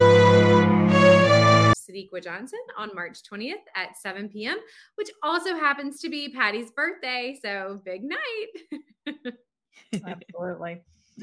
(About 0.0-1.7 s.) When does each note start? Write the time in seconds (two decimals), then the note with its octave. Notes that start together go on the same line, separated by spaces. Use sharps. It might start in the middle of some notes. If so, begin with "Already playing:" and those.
Already playing: G#2 F3 B4
0.91 C#5
1.28 A2 E3 D5